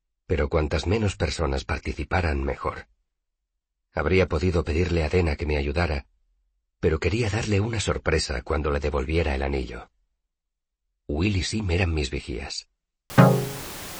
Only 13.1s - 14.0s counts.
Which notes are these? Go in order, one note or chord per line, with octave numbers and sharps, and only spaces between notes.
C3 D#3 F#3 C#4 G#4